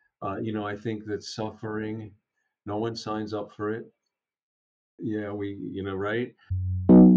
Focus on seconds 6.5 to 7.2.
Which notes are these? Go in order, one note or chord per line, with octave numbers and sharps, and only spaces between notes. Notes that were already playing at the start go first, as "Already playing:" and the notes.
Already playing: F#2
F#3 B3 D#4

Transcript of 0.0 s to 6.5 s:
uh, you know, I think that suffering, no one signs up for it. Yeah we you know right?